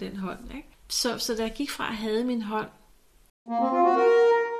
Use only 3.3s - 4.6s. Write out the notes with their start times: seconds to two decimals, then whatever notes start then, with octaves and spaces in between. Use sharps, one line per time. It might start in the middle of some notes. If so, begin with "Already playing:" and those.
3.48 A#3
3.60 C4
3.72 F4
3.84 F#4
3.96 A#4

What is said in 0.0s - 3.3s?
den hånd. Ikke? Så, så da jeg gik fra at have min hånd